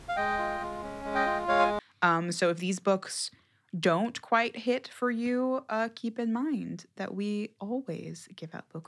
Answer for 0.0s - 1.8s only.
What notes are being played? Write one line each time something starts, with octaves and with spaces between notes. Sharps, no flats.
F5
G#3 D#5 G5
F4
G#3
C#4
G#3
D#5 G5
F4
G#3 C#5 F5
G#5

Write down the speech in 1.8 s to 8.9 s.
um, so if these books don't quite hit for you uh, keep in mind that we always give out book